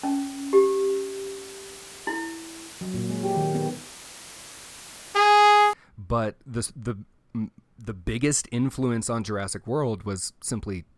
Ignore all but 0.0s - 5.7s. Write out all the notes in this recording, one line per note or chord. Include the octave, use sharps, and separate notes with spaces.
C#4
G4
E4
F#3
A#2
G#3
G4
D#3
B3
G#4